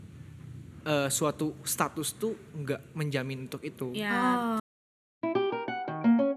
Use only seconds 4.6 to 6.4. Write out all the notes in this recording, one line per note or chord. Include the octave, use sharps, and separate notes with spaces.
E4
G4
A#4
F#5
D#3
A#3
C#4